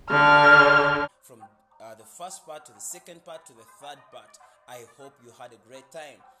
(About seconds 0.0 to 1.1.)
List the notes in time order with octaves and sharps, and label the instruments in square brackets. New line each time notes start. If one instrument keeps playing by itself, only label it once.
[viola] D3 [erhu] F6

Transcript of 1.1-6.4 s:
from uh, the first part to the second part to the third part. I hope you had a great time.